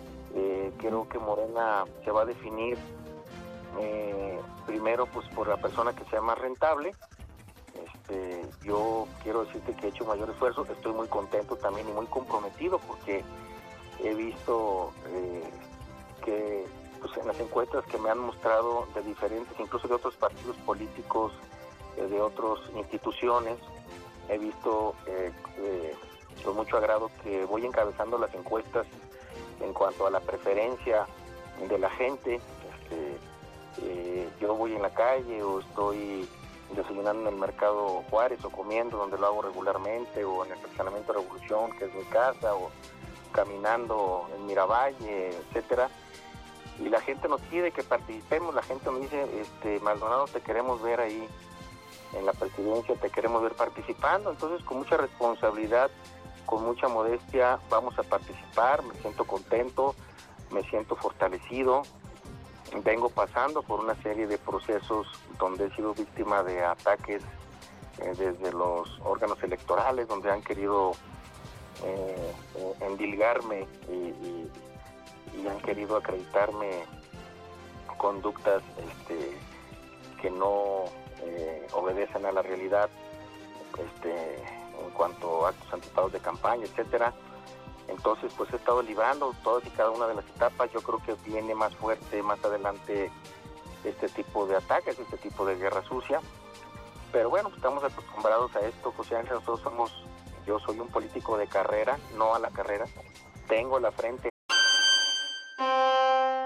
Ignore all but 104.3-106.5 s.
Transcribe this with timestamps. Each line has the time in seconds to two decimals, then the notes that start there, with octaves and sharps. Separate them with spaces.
104.50 G6
105.59 C4